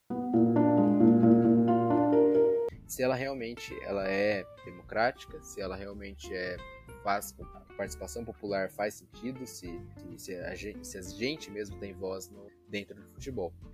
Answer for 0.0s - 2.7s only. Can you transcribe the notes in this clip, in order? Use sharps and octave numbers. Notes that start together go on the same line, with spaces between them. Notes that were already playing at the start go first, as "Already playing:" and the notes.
B3
A#2
D4
G#3
A#2
A#2
A#2
F4
D4
A#4
A#4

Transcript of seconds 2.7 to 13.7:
se ela realmente ela é democrática, se ela realmente é faz a participação popular faz sentido, se, se, a, gente, se a gente mesmo tem voz no, dentro do futebol.